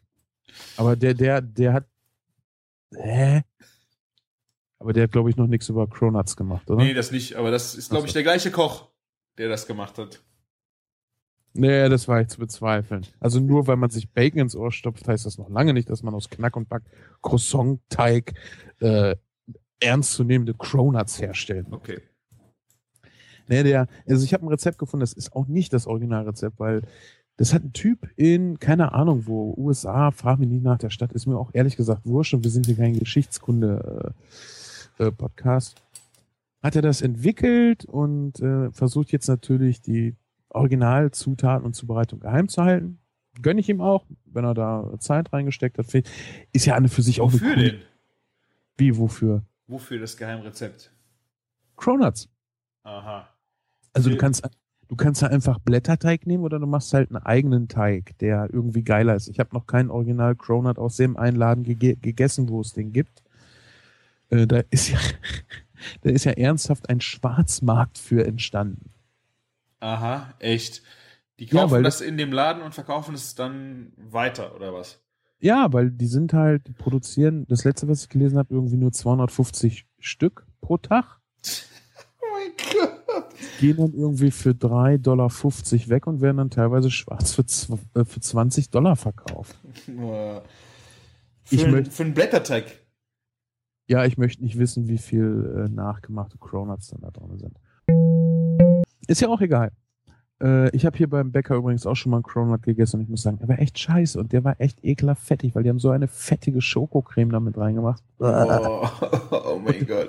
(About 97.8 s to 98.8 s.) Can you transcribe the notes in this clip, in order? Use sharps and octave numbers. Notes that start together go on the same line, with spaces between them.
E3
F3